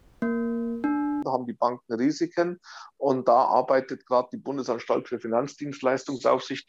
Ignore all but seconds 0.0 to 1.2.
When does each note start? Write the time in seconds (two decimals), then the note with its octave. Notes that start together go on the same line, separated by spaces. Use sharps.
0.22 A#3
0.84 D4